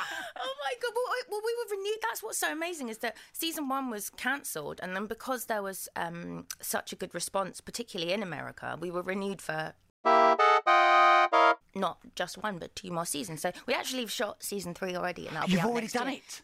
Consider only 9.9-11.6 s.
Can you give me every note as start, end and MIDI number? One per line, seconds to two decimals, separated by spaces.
10.05 10.33 58
10.05 10.33 64
10.05 10.33 67
10.05 10.33 76
10.39 10.57 68
10.39 10.57 69
10.39 10.57 75
10.39 10.57 78
10.39 10.57 81
10.67 11.25 65
10.67 11.25 75
10.67 11.25 78
10.67 11.25 79
10.67 11.25 87
11.33 11.51 64
11.33 11.51 70
11.33 11.51 73
11.33 11.51 75
11.33 11.51 77